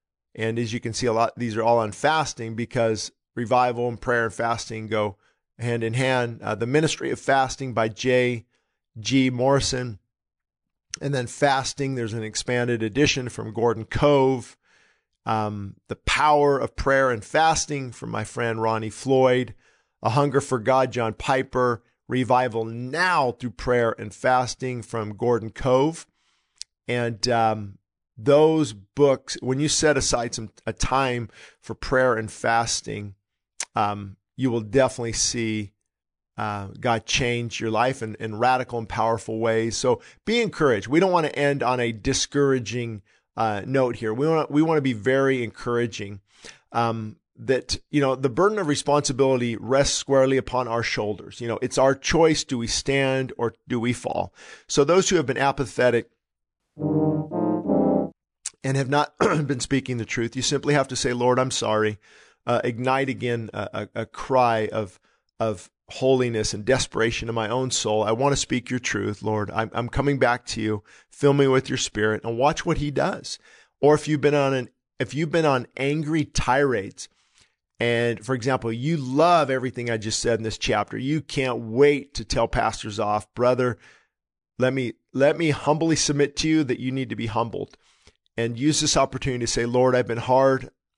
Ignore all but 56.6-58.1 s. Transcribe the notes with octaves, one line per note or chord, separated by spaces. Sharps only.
G2 D3 D#3
A2 F3 G#3 D#4
F2 E3 G3 G#3 C4 D4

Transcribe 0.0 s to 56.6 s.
And as you can see, a lot, these are all on fasting because revival and prayer and fasting go hand in hand. Uh, the Ministry of Fasting by J. G. Morrison. And then fasting, there's an expanded edition from Gordon Cove. Um, the power of prayer and fasting from my friend Ronnie Floyd. A hunger for God, John Piper. Revival now through prayer and fasting from Gordon Cove. And um, those books, when you set aside some a time for prayer and fasting, um, you will definitely see uh, God change your life in, in radical and powerful ways. So be encouraged. We don't want to end on a discouraging uh, note here. We want we want to be very encouraging. Um, that you know the burden of responsibility rests squarely upon our shoulders. You know, it's our choice: do we stand or do we fall? So those who have been apathetic